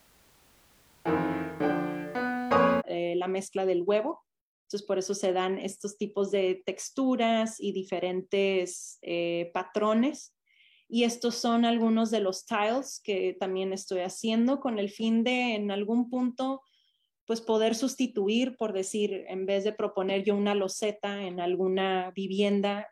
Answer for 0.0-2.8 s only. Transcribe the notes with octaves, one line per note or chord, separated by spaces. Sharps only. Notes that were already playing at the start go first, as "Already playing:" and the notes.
F2 D#3 E3
D3 F3 D4 G5
B3
F2 A#3 B4 C#5 G#5 D#6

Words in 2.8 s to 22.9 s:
eh, mezcla del huevo. Entonces, por eso se dan estos tipos de texturas y diferentes eh, patrones. Y estos son algunos de los tiles que también estoy haciendo con el fin de en algún punto pues poder sustituir, por decir, en vez de proponer yo una loseta en alguna vivienda